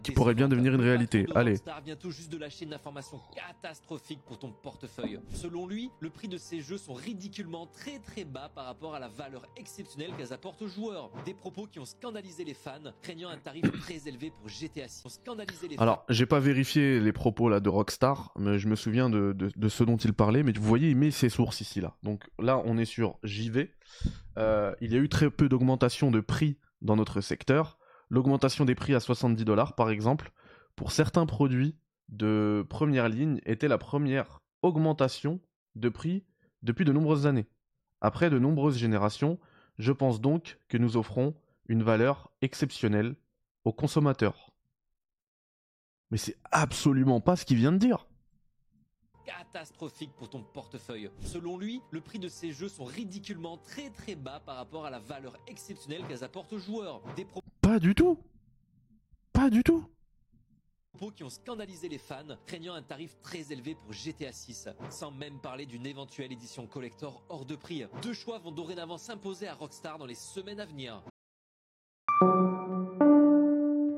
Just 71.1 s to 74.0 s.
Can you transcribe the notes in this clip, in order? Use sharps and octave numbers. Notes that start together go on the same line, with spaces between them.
D6
F#3
D4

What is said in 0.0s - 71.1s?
Qui pourrait bien devenir une réalité. Allez. vient tout juste de lâcher une information catastrophique pour ton portefeuille. Selon lui, le prix de ces jeux sont ridiculement très très bas par rapport à la valeur exceptionnelle qu'elles apportent aux joueurs. Des propos qui ont scandalisé les fans, craignant un tarif très élevé pour GTA 6. Scandalisé les Alors, j'ai pas vérifié les propos là de Rockstar, mais je me souviens de, de, de ce dont il parlait. Mais vous voyez, il met ses sources ici là. Donc là, on est sur JV euh, il y a eu très peu d'augmentation de prix dans notre secteur. L'augmentation des prix à 70 dollars, par exemple, pour certains produits de première ligne, était la première augmentation de prix depuis de nombreuses années. Après de nombreuses générations, je pense donc que nous offrons une valeur exceptionnelle aux consommateurs. Mais c'est absolument pas ce qu'il vient de dire catastrophique pour ton portefeuille. Selon lui, le prix de ces jeux sont ridiculement très très bas par rapport à la valeur exceptionnelle qu'elles apportent aux joueurs. Des Pas du tout Pas du tout propos qui ont scandalisé les fans, craignant un tarif très élevé pour GTA 6, sans même parler d'une éventuelle édition collector hors de prix. Deux choix vont dorénavant s'imposer à Rockstar dans les semaines à venir.